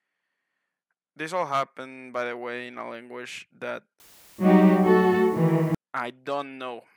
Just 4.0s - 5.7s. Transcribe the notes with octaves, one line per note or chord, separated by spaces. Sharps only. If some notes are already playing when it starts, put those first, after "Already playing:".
F#3 G3 D#4 F#4 G4
A3 F#4 A4
D#3 E3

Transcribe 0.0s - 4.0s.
This all happened, by the way, in a language that